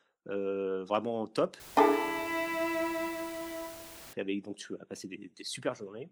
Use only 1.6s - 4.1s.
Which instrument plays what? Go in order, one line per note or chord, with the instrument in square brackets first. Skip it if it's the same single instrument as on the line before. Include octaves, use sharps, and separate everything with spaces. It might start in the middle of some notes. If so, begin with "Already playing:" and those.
[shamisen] D4 G#4 A4 [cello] E4